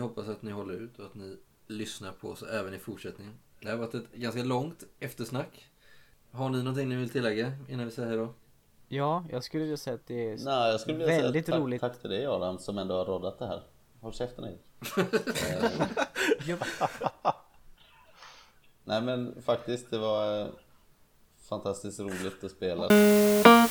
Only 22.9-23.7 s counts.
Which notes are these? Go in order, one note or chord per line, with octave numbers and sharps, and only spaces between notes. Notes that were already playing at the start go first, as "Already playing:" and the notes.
Already playing: G#3
A#3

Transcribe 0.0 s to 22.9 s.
hoppas att ni håller ut och att ni lyssnar på oss även i fortsättningen. Det har varit ett ganska långt eftersnack. Har ni någonting ni vill tillägga innan vi säger hej då? Ja, jag skulle vilja säga att det är Nej, jag skulle vilja väldigt säga tack, roligt. tack till dig Adam som ändå har roddat det här. Håll käften Erik. Eh, Nej men faktiskt det var eh, fantastiskt roligt att spela